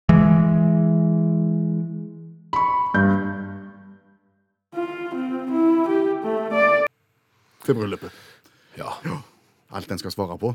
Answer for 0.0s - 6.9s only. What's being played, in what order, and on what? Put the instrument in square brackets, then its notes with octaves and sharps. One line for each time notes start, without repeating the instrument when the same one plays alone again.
[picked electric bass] E3 G#3
[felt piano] B5 C#6
G2 G6
[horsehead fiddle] F4
C4
E4
G4
A3
D5